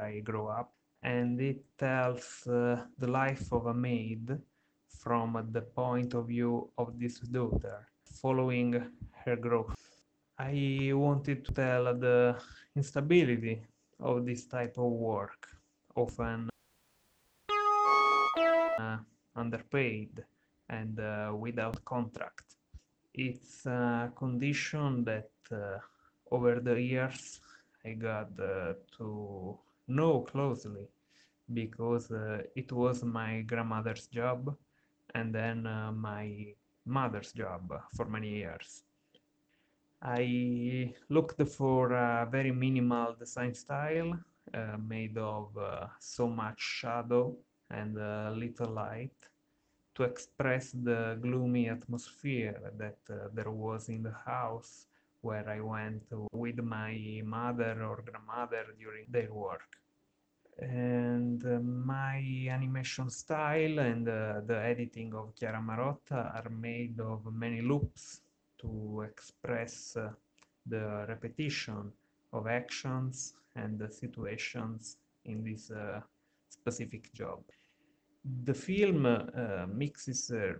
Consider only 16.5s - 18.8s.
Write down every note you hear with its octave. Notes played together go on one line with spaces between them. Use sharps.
G#4 D#6
C#6
E4 E5